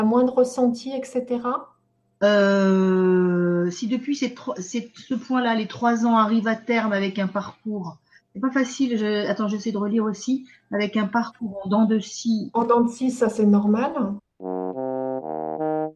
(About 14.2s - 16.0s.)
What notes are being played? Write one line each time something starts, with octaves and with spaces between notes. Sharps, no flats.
F#2
C3
D#2
D#3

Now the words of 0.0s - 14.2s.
moins de ressentis, etc. Euh, si depuis ce point-là, les trois ans arrivent à terme avec un parcours, c'est pas facile. Je, attends, j'essaie de relire aussi avec un parcours en dents de scie. En dents de scie, ça c'est normal.